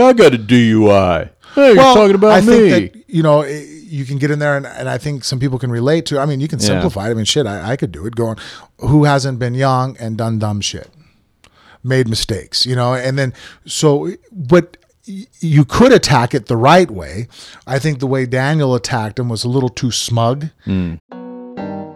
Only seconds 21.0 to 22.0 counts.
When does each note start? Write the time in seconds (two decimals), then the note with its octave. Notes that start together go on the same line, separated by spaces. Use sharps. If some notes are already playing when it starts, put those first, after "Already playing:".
21.12 F#3 B3
21.57 G2 D#3 G3 D4 G4